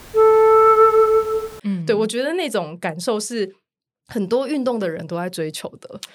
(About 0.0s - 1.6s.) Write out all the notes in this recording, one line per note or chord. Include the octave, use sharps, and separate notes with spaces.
A4